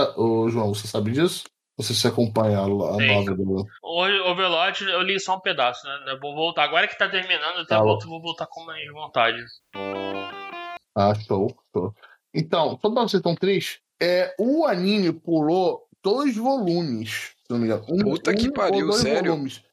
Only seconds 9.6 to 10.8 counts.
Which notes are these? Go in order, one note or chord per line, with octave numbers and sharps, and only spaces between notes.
G2 D4
E4
F4
G4
F4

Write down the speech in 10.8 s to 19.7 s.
Ah, show, show. Então, só pra vocês tão tristes, é, o anime pulou dois volumes, se não me engano. Um, Puta que pariu, sério? Volumes.